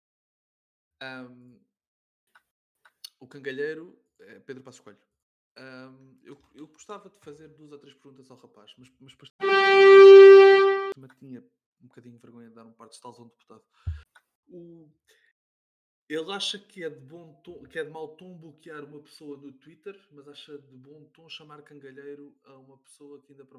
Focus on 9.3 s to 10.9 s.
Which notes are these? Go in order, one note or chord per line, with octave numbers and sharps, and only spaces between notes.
G4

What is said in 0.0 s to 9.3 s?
Ahm, o cangalheiro é Pedro Passos Coelho. Ahm, eu, eu gostava de fazer duas ou três perguntas ao rapaz, mas, mas depois